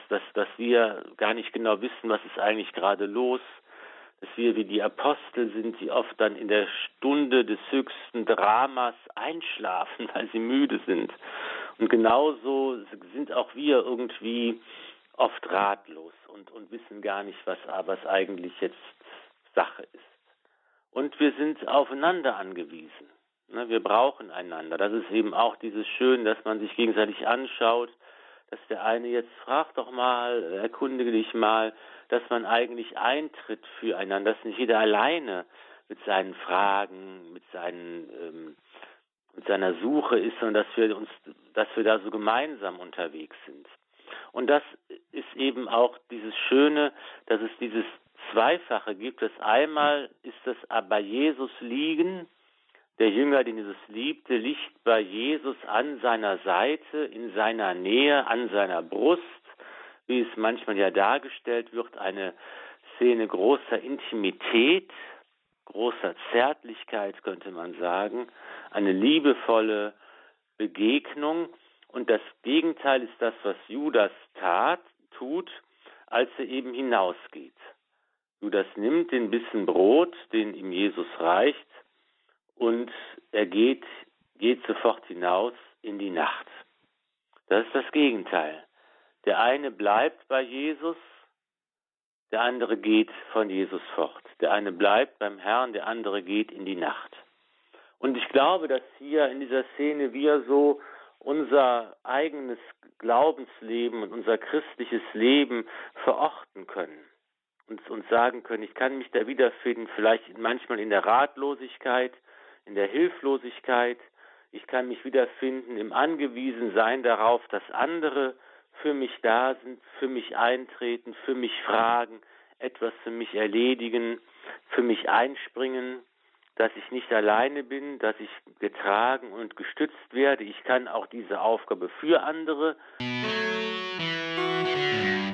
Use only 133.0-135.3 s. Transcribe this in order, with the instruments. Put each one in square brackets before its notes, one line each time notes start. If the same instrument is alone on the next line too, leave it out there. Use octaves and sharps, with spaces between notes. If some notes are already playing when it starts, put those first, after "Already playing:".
Already playing: [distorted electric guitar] B2
[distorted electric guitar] F#3 [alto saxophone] A3
[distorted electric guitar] E3
[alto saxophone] F#4
[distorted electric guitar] E3
D3
A2
G2